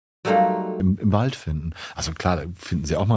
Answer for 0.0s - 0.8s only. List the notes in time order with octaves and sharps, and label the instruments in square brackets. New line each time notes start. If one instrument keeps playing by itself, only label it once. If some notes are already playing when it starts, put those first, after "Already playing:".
[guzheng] F#3 G3 A3 A#3 D#4 F4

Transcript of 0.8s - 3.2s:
im, im Wald finden. Also klar, finden sie auch mal